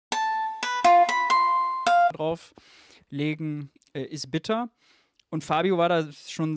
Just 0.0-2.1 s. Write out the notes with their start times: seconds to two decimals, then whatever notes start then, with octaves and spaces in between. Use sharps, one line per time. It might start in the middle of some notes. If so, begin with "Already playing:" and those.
0.12 A5
0.63 B4
0.84 F4
1.09 B5
1.30 C6
1.87 F5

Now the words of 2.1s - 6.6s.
drauf legen, äh, ist bitter. Und Fabio war da schon